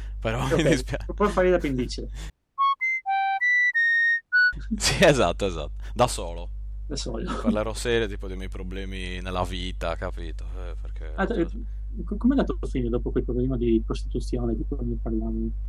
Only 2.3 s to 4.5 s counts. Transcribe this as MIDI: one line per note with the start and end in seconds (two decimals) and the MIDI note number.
2.59 2.72 85
2.81 2.97 96
3.06 3.37 79
3.41 3.70 95
3.75 4.15 94
4.33 4.48 90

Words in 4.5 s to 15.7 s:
Sì, esatto, esatto, da solo. da solo. Parlerò serio tipo dei miei problemi nella vita, capito? Eh, perché... Ah, eh, co- Come è andato a finire dopo quel problema di prostituzione di cui ne parlavamo?